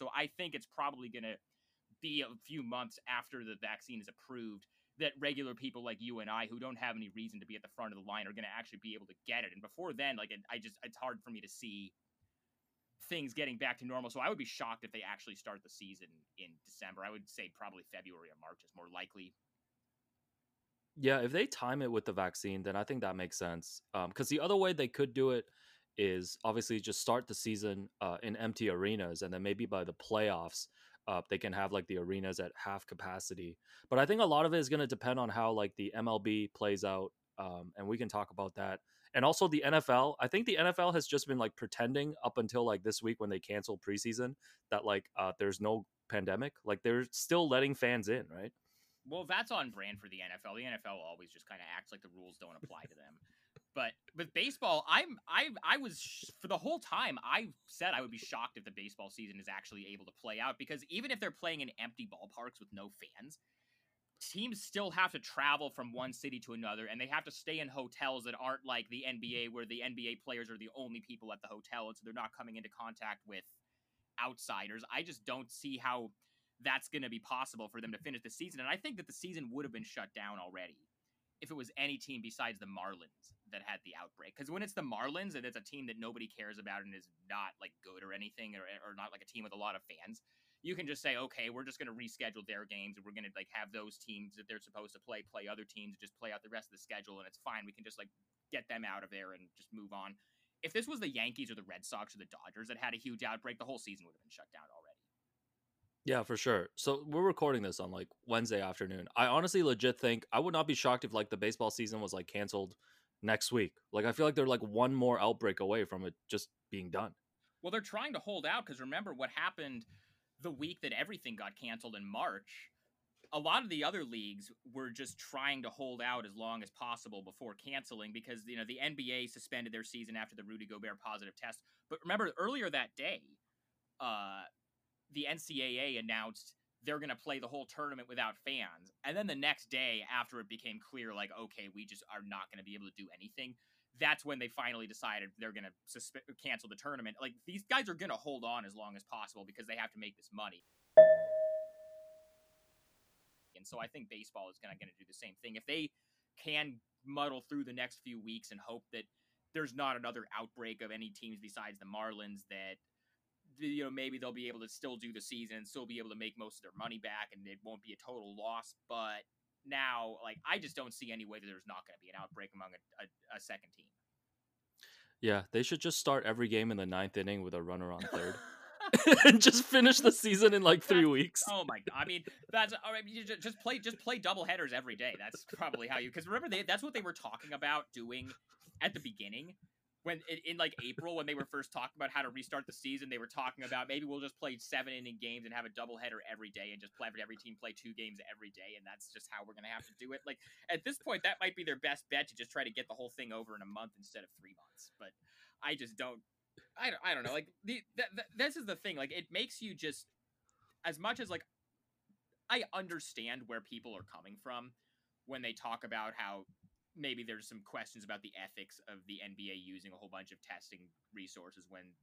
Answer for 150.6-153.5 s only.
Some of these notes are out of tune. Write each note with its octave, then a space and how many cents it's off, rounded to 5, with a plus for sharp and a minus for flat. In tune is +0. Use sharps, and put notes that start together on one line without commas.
D#5 +20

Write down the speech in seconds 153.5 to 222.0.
And so I think baseball is going to do the same thing. If they can muddle through the next few weeks and hope that there's not another outbreak of any teams besides the Marlins that you know maybe they'll be able to still do the season and still be able to make most of their money back and it won't be a total loss but now like i just don't see any way that there's not going to be an outbreak among a, a, a, second team yeah they should just start every game in the ninth inning with a runner on third. And just finish the season in like three that's, weeks. Oh my god i mean that's all right you just, just play just play double headers every day. That's probably how you because remember they that's what they were talking about doing at the beginning when in, in, like April when they were first talking about how to restart the season, they were talking about maybe we'll just play seven inning games and have a doubleheader every day and just play every team play two games every day, and that's just how we're gonna have to do it. Like at this point, that might be their best bet to just try to get the whole thing over in a month instead of three months. But I just don't. I don't, I don't know. Like the, the, the this is the thing. Like it makes you just as much as like I understand where people are coming from when they talk about how maybe there's some questions about the ethics of the NBA using a whole bunch of testing resources when